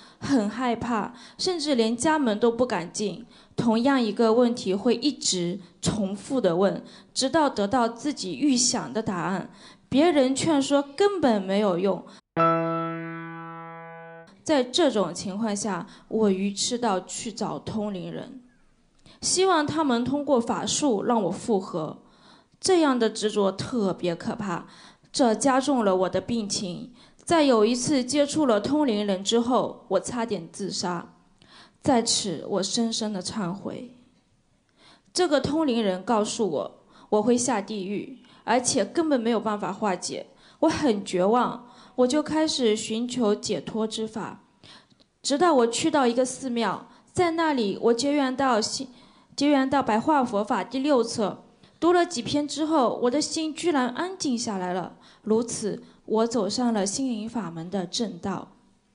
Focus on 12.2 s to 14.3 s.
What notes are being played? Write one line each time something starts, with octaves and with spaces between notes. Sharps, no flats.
E3 E5 E6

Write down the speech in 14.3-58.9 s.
在这种情况下，我愚痴到去找通灵人，希望他们通过法术让我复合。这样的执着特别可怕，这加重了我的病情。在有一次接触了通灵人之后，我差点自杀，在此我深深的忏悔。这个通灵人告诉我，我会下地狱，而且根本没有办法化解。我很绝望，我就开始寻求解脱之法。直到我去到一个寺庙，在那里我结缘到新，结缘到白话佛法第六册，读了几篇之后，我的心居然安静下来了。如此，我走上了心灵法门的正道。